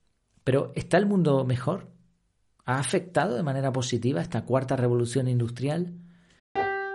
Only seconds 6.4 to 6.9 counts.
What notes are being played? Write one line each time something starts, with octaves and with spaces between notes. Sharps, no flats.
G4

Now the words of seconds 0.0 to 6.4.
Pero ¿está el mundo mejor? ¿Ha afectado de manera positiva esta cuarta revolución industrial?